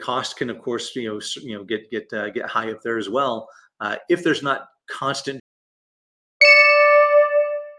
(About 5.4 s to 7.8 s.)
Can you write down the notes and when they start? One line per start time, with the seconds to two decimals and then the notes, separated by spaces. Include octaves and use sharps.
6.41 D5 C#7 E7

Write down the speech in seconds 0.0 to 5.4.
cost can, of course, you know, you know, get get uh, get high up there as well. Uh, if there's not constant